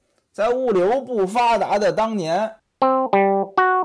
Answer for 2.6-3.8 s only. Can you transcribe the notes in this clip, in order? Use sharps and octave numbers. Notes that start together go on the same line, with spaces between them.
C4
G3
F#4